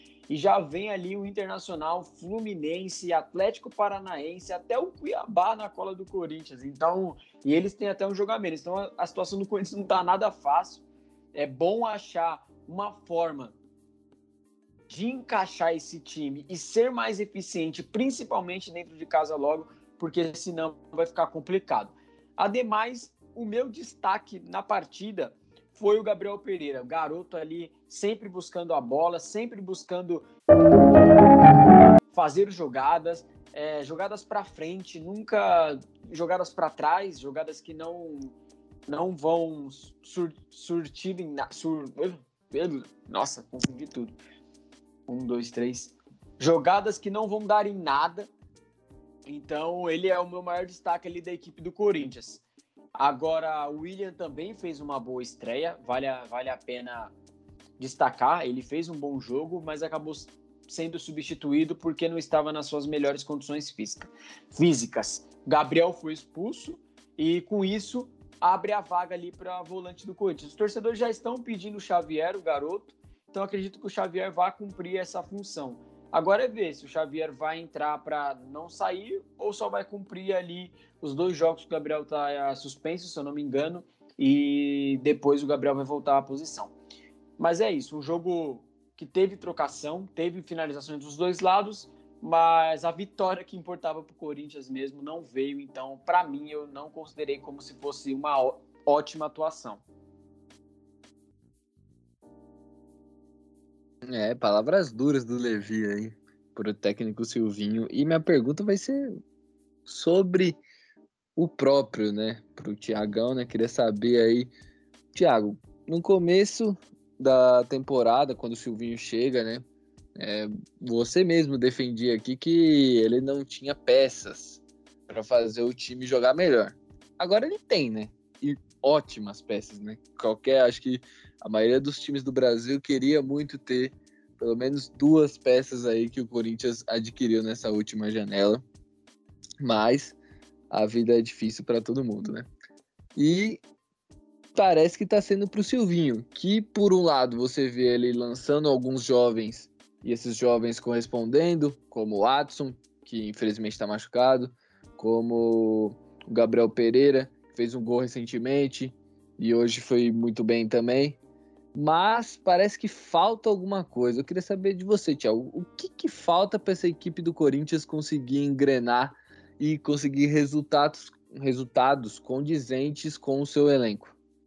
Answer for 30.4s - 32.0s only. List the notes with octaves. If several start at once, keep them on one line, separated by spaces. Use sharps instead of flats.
E3 D5
G#3 C#4 F5
E3 D#5
G#3 C#4 G#5
D3 G5
F#3 A3 D4 F#5
E5